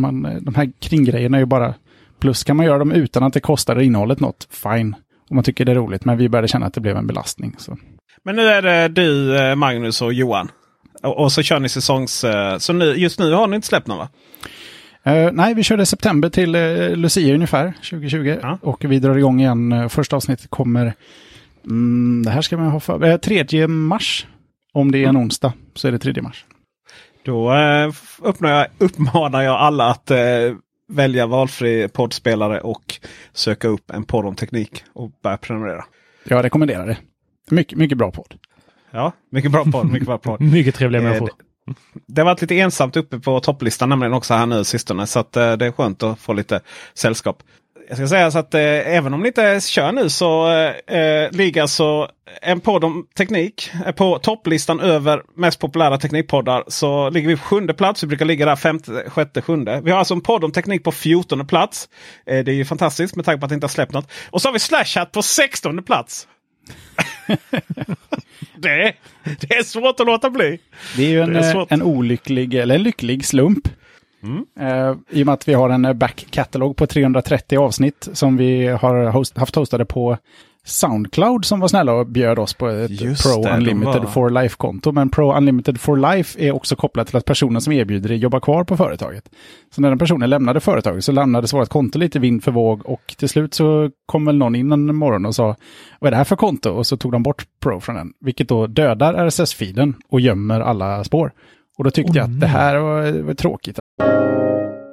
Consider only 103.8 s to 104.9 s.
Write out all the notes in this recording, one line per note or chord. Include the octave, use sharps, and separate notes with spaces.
G#2 C3 C#4 D#5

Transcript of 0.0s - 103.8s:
Men eh, de här kringgrejerna är ju bara plus. Kan man göra dem utan att det kostar innehållet något, fine. Om man tycker det är roligt. Men vi började känna att det blev en belastning. Så. Men nu är det du, Magnus och Johan och, och, så kör ni säsongs... Uh, så nu, just nu har ni inte släppt någon va? Uh, nej, vi körde september till uh, Lucia ungefär 2020. Ja. Och vi drar igång igen. Första avsnittet kommer... Mm, det här ska man ha för... Uh, 3 mars. Om det är en mm. onsdag så är det 3 mars. Då uh, jag, uppmanar jag alla att välja valfri poddspelare och söka upp en podd om teknik och börja prenumerera. Jag rekommenderar det. Mycket, mycket bra podd. Ja, mycket bra podd. Mycket bra podd. mycket trevliga eh, människor. Det, det har varit lite ensamt uppe på topplistan nämligen också här nu sistone. Så att, eh, det är skönt att få lite sällskap. Jag ska säga så att eh, även om ni inte kör nu så eh, ligger alltså en podd om teknik på topplistan över mest populära teknikpoddar. Så ligger vi på sjunde plats. Vi brukar ligga där femte, sjätte, sjunde. Vi har alltså en podd om teknik på fjortonde plats. Eh, det är ju fantastiskt med tanke på att det inte har släppt något. Och så har vi Slashat på sextonde plats. det, det är svårt att låta bli. Det är ju en, är en olycklig, eller en lycklig slump. Mm. Uh, I och med att vi har en back catalog på 330 avsnitt som vi har host, haft hostade på Soundcloud som var snälla och bjöd oss på ett Just Pro det, Unlimited var... for Life-konto. Men Pro Unlimited for Life är också kopplat till att personen som erbjuder det jobbar kvar på företaget. Så när den personen lämnade företaget så lämnades vårt konto lite vind för våg och till slut så kom väl någon in en morgon och sa vad är det här för konto? Och så tog de bort Pro från den, vilket då dödar RSS-feeden och gömmer alla spår. Och då tyckte oh, jag att det här var, var tråkigt.